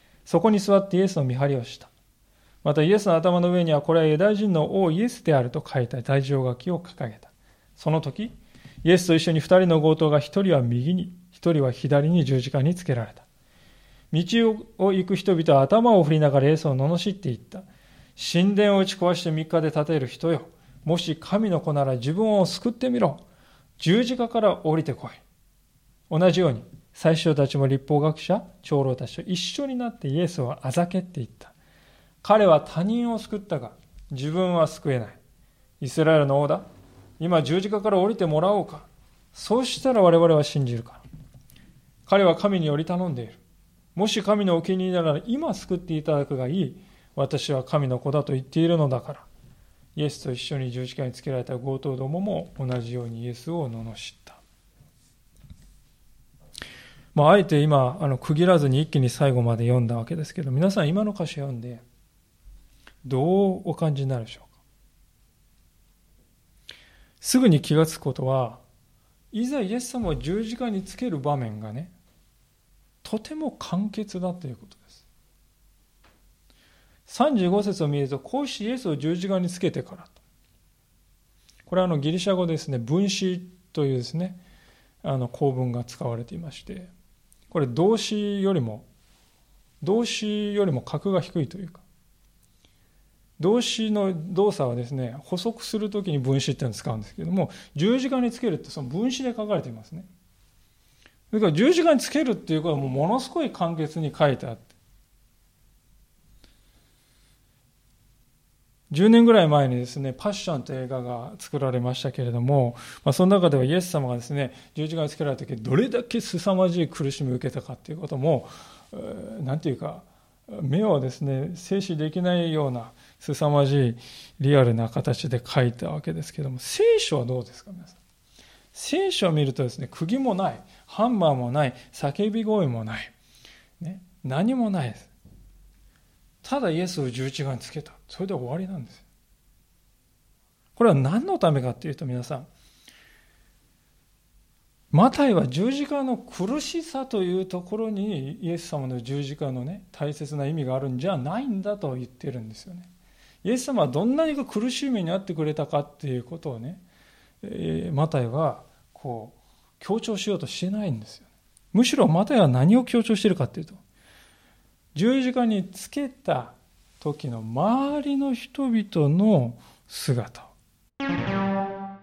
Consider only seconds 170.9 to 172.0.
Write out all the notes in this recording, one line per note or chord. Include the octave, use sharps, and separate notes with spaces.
C#4
F3
A#2
G3